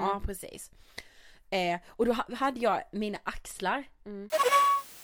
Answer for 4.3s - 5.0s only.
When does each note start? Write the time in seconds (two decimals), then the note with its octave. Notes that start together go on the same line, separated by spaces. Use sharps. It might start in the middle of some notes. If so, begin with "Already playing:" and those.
4.33 D#5
4.38 C#6
4.44 B4
4.50 C#6